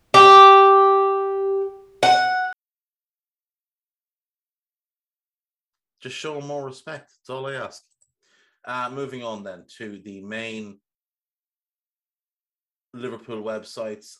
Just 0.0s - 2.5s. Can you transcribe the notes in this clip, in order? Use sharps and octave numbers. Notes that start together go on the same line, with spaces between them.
G4
F#5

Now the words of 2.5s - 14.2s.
just show them more respect. That's all I ask. Uh, moving on then to the main Liverpool websites.